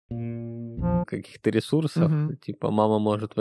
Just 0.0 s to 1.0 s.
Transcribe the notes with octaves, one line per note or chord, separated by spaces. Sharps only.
A#2
A#1 E2 F3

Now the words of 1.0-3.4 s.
каких-то ресурсов. Угу. Типа мама может в